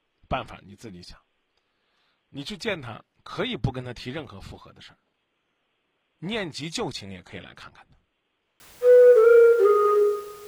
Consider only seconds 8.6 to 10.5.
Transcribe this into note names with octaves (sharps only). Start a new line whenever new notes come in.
B4
A4
A#4
G4
G#4